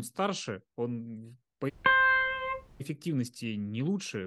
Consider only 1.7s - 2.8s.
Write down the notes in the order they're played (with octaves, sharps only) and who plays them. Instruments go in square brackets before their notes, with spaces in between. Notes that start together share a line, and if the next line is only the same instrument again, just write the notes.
[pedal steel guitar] C5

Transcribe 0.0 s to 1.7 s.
старше, он по